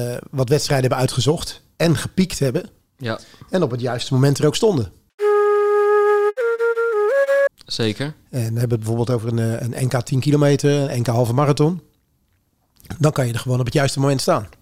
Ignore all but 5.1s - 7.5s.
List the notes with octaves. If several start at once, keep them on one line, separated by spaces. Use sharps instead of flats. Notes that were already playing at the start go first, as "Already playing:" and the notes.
G#4
C5
A#4
A#4
A#4
G#4
C#5
C#5